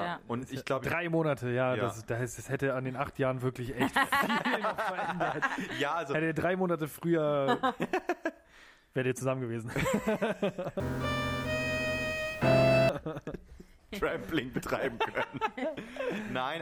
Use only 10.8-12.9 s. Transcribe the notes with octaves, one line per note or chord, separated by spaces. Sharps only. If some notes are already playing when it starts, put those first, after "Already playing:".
Already playing: F1 E2 C3
D5
D#5
C2 C3 F3 G#3 E5